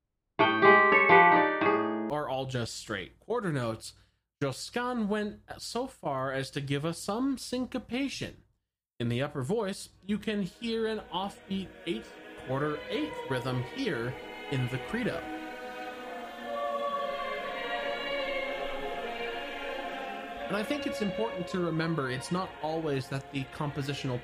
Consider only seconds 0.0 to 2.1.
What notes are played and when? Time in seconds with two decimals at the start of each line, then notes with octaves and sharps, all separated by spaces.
0.39 A2 A3 G5
0.62 G#3 G4
0.92 A4 C#5
1.09 F3 G4 B4
1.32 D#4 D5
1.61 A2 G#4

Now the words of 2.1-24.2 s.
are all just straight quarter notes, Josquin went so far as to give us some syncopation. In the upper voice, you can hear an offbeat eighth quarter eighth rhythm here in the credo. And I think it's important to remember it's not always that the compositional